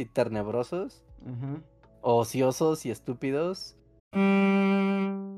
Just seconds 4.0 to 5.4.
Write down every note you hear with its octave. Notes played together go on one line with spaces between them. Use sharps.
G3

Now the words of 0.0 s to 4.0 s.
y tenebrosos, o ociosos y estúpidos,